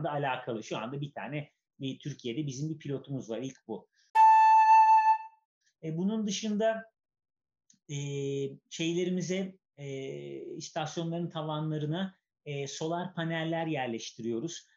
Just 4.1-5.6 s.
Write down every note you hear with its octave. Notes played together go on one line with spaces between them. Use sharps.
A5